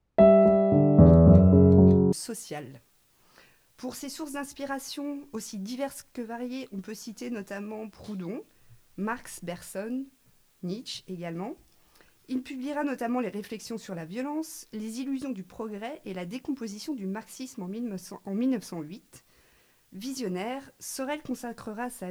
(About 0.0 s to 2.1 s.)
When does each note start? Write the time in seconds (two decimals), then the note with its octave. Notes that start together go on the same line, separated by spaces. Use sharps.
0.18 G3 E5
0.45 G3
0.72 D3
0.98 E2
1.26 F#2
1.53 C#3
1.78 F#3